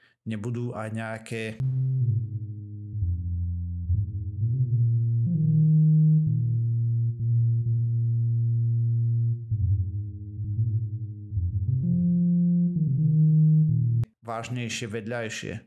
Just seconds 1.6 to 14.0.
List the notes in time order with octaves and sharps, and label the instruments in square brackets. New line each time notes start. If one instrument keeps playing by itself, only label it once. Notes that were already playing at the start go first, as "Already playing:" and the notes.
Already playing: [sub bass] C3
A#2
G#2
F2
F2
G#2
A#2
C3
A#2
F3
D#3
A#2
A#2
A#2
G#2
F2
G#2
G#2
A#2
G#2
F2
G#2
C3
F3
D#3
C3
D#3
A#2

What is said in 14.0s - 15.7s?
vážnejšie vedľajšie,